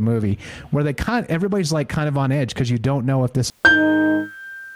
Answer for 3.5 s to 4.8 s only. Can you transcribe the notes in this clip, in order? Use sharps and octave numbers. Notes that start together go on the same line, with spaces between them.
G#2 D#3 G#3 D#4 G6